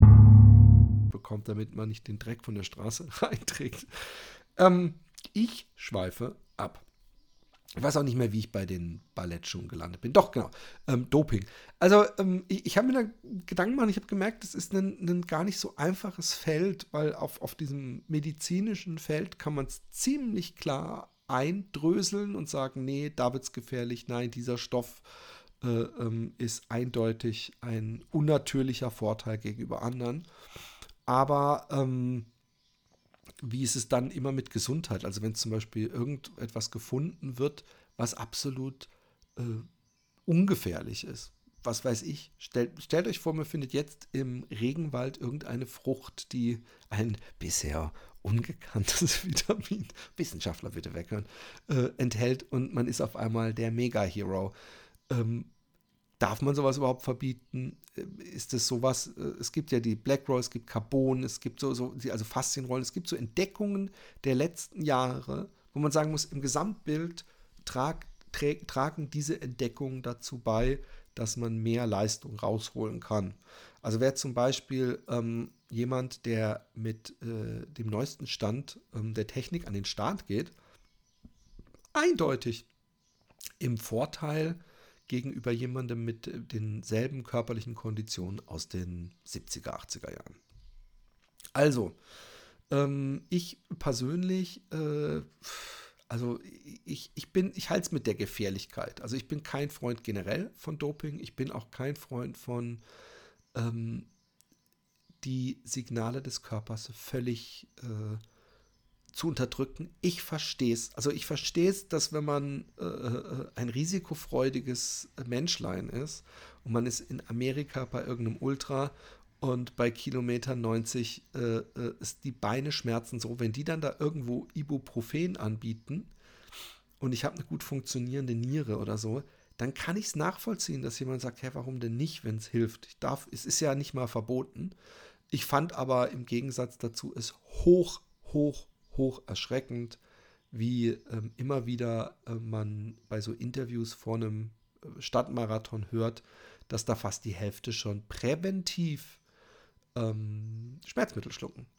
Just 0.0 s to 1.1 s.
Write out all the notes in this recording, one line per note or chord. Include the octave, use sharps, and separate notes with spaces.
C#2 G#2 G#3 A#3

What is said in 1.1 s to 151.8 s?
bekommt, damit man nicht den Dreck von der Straße reinträgt? Ähm, ich schweife ab. Ich weiß auch nicht mehr, wie ich bei den Ballettschuhen gelandet bin. Doch, genau. Ähm, Doping. Also, ähm, ich, ich habe mir da Gedanken gemacht, ich habe gemerkt, es ist ein, ein, gar nicht so einfaches Feld, weil auf, auf diesem medizinischen Feld kann man es ziemlich klar eindröseln und sagen, nee, da wird es gefährlich, nein, dieser Stoff äh, ähm, ist eindeutig ein unnatürlicher Vorteil gegenüber anderen. Aber ähm, wie ist es dann immer mit Gesundheit? Also wenn zum Beispiel irgendetwas gefunden wird, was absolut äh, ungefährlich ist. Was weiß ich, stellt, stellt euch vor, man findet jetzt im Regenwald irgendeine Frucht, die ein bisher ungekanntes Vitamin, Wissenschaftler bitte weghören, äh, enthält und man ist auf einmal der Mega-Hero. Ähm, Darf man sowas überhaupt verbieten? Äh, ist es sowas? Äh, es gibt ja die Black Roll, es gibt Carbon, es gibt so, so also Faszienrollen, es gibt so Entdeckungen der letzten Jahre, wo man sagen muss, im Gesamtbild trag, tra tragen diese Entdeckungen dazu bei, dass man mehr Leistung rausholen kann. Also wer zum Beispiel ähm, jemand, der mit äh, dem neuesten Stand ähm, der Technik an den Start geht, eindeutig im Vorteil gegenüber jemandem mit äh, denselben körperlichen Konditionen aus den 70er, 80er Jahren. Also, ähm, ich persönlich, äh, also ich, ich bin, ich halte es mit der Gefährlichkeit. Also ich bin kein Freund generell von Doping. Ich bin auch kein Freund von ähm, die Signale des Körpers völlig äh, zu unterdrücken. Ich verstehe es. Also ich verstehe es, dass wenn man äh, äh, ein risikofreudiges Menschlein ist und man ist in Amerika bei irgendeinem Ultra und bei Kilometer 90 äh, äh, ist die Beine schmerzen so, wenn die dann da irgendwo Ibuprofen anbieten und ich habe eine gut funktionierende Niere oder so, dann kann ich es nachvollziehen, dass jemand sagt, hey, warum denn nicht, wenn es hilft? Ich darf, es ist ja nicht mal verboten. Ich fand aber im Gegensatz dazu es hoch, hoch, hoch erschreckend, wie ähm, immer wieder äh, man bei so Interviews vor einem äh, Stadtmarathon hört, dass da fast die Hälfte schon präventiv ähm, Schmerzmittel schlucken.